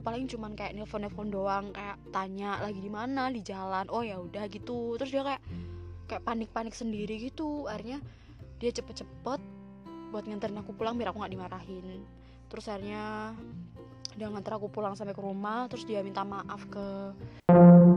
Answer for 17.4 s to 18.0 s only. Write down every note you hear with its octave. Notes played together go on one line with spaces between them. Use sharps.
F3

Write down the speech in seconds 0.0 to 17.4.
Paling cuman kayak nelfon nelfon doang kayak tanya lagi di mana? Di jalan? Oh ya udah gitu. Terus dia kayak kayak panik panik sendiri gitu. Akhirnya dia cepet-cepet buat nganterin aku pulang biar aku nggak dimarahin. Terus akhirnya dia nganter aku pulang sampai ke rumah terus dia minta maaf ke